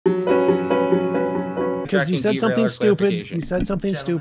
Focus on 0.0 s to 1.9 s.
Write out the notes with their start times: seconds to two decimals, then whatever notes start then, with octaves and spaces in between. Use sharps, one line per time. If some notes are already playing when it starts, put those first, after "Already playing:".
0.06 F#3
0.27 C#4 F#4 B4
0.48 F#3
0.70 C#4 F#4 B4
0.92 F#3
1.14 C#4 F#4 B4
1.35 F#3
1.57 C#4 F#4 B4